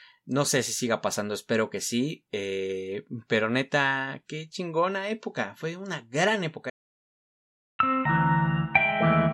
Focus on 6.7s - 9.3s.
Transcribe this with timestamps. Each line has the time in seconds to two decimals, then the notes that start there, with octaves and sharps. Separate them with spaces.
7.80 C4 E6
8.05 D2 E3 A#5
8.75 G#3 E5 G5
9.00 D#2 E3 A3